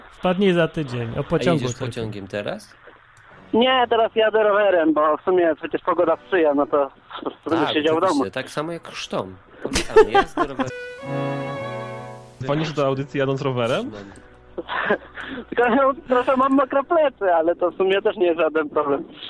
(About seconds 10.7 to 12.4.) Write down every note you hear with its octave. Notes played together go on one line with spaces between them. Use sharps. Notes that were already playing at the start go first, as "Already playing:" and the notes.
Already playing: B4
C#3 E3 B3 C#5
B2 A3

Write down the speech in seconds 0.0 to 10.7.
Wpadnij za tydzień. O A pociągu. jedziesz tylko. pociągiem teraz? Nie, teraz jadę rowerem, bo w sumie przecież pogoda sprzyja, no to będę siedział w domu. oczywiście, Tak samo jak chrztom. Polecam, jest rowery.